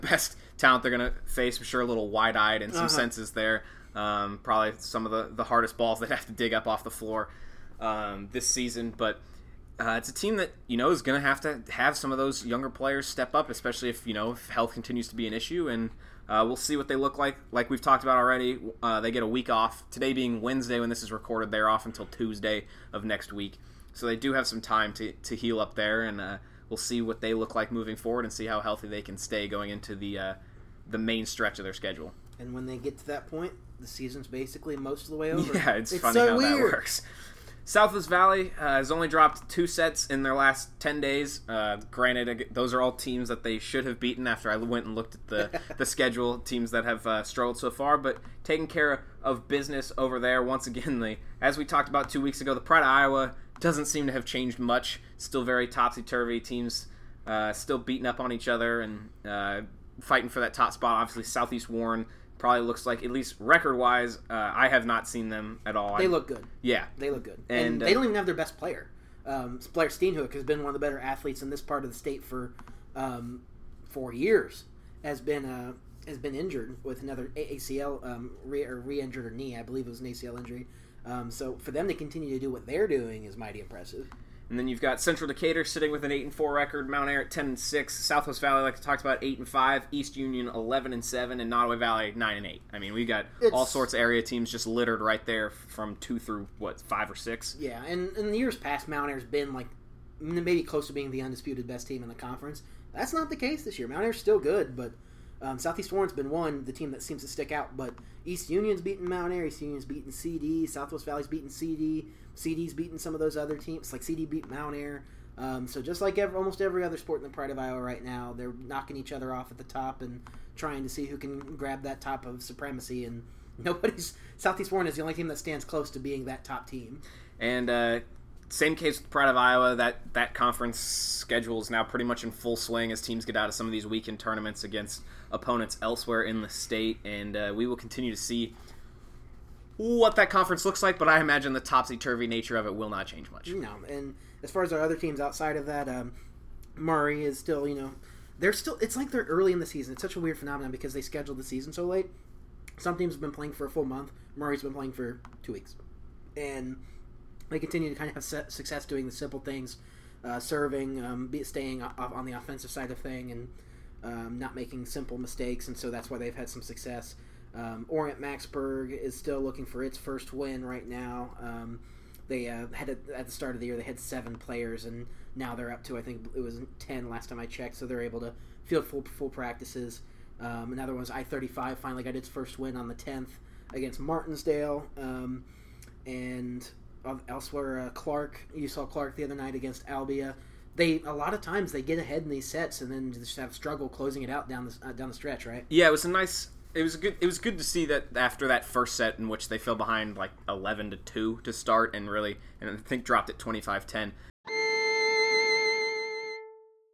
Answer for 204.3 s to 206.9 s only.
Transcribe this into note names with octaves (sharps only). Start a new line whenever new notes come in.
A4 C7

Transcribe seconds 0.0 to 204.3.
best talent they're going to face. For sure, a little wide-eyed and some Uh-huh. senses there. Um, probably some of the, the hardest balls they have to dig up off the floor um, this season. But uh, it's a team that you know is going to have to have some of those younger players step up, especially if you know if health continues to be an issue. And uh, we'll see what they look like. Like we've talked about already, uh, they get a week off. Today being Wednesday when this is recorded, they're off until Tuesday of next week. So they do have some time to, to heal up there, and uh, we'll see what they look like moving forward and see how healthy they can stay going into the uh, the main stretch of their schedule. And when they get to that point, the season's basically most of the way over. Yeah, it's, funny so how that weird. works. Southwest Valley uh, has only dropped two sets in their last 10 days. Uh, granted, those are all teams that they should have beaten after I went and looked at the, the schedule, teams that have uh, struggled so far, but taking care of business over there. Once again, the, as we talked about two weeks ago, the Pride of Iowa doesn't seem to have changed much. Still very topsy turvy. Teams uh, still beating up on each other and uh, fighting for that top spot. Obviously, Southeast Warren probably looks like, at least record wise, uh, I have not seen them at all. They look good. yeah, They look good, And, and, uh, they don't even have their best player. Um, Blair Steenhook has been one of the better athletes in this part of the state for um, for years. Has been uh, has been injured with another ACL um, re- or re-injured or knee. I believe it was an ACL injury. Um, so for them to continue to do what they're doing is mighty impressive. And then you've got Central Decatur sitting with an eight and four record, Mount Ayr at ten and six, Southwest Valley, like I talked about, eight and five, East Union eleven and seven, and Nodaway Valley nine and eight. I mean, we've got It's- all sorts of area teams just littered right there from two through what five or six. Yeah, and in the years past, Mount Ayr's been like maybe close to being the undisputed best team in the conference. That's not the case this year. Mount Ayr's still good, but um, Southeast Warren's been one, the team that seems to stick out. But East Union's beaten Mount Ayr, East Union's beaten CD, Southwest Valley's beaten CD, CD's beaten some of those other teams. Like CD beat Mount Ayr. Um, so just like every, almost every other sport in the Pride of Iowa right now, they're knocking each other off at the top and trying to see who can grab that top of supremacy. And nobody's Southeast Warren is the only team that stands close to being that top team. And uh, same case with Pride of Iowa. That that conference schedule is now pretty much in full swing as teams get out of some of these weekend tournaments against opponents elsewhere in the state, and uh, we will continue to see what that conference looks like. But I imagine the topsy turvy nature of it will not change much. No, and as far as our other teams outside of that, um, Murray is still, you know, they're still. It's like they're early in the season. It's such a weird phenomenon because they scheduled the season so late. Some teams have been playing for a full month. Murray's been playing for two weeks, and they continue to kind of have success doing the simple things uh, serving, um, be, staying on the offensive side of thing, and um, not making simple mistakes, and so that's why they've had some success. Um, Orient-Macksburg is still looking for its first win right now. Um, they uh, had a, at the start of the year they had seven players, and now they're up to I think it was ten last time I checked. So they're able to field full full practices. Um, another one was I thirty five finally got its first win on the tenth against Martensdale, um, and elsewhere uh, Clark. You saw Clark the other night against Albia. They a lot of times they get ahead in these sets and then just have struggle closing it out down the uh, down the stretch, right? Yeah, it was a nice it was good. It was good to see that after that first set in which they fell behind like eleven to two to start, and really, and I think dropped at 25-10,